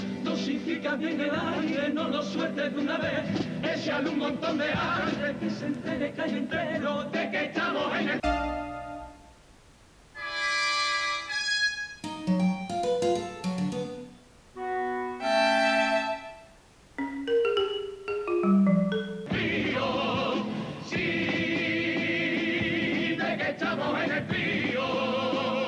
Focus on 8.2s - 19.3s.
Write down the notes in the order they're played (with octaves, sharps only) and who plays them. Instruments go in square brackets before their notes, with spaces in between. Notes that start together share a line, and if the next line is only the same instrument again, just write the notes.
[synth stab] B1 D4 D#5 F5 A5 D#6
[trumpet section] E4 G#4 D5 G#5 B5 D6
G#5
[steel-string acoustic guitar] D#4
F#3
G5
F4
B4
F4
A4
F#3
D3
B3
[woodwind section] B3 F#4
[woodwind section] A3 C#4 [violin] E5 A5 [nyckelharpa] G5
[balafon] C#4
A#4
G#4
G4
G#4
F4
G3
F3
A4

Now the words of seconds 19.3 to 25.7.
frío. Sí, de que estamos en el frío.